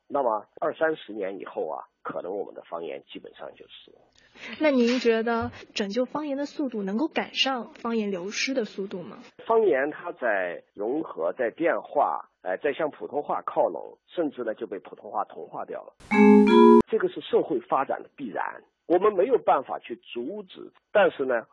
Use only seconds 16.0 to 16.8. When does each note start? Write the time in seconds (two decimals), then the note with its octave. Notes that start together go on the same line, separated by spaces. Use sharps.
16.11 G#3 A3 C4 G#4
16.47 A#3 F4 G#4 B5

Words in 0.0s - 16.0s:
那么二三十年以后啊，可能我们的方言基本上就是。那您觉得拯救方言的速度能够赶上方言流失的速度吗？方言它在融合，在变化。哎，在向普通话靠拢，甚至呢就被普通话同化掉了。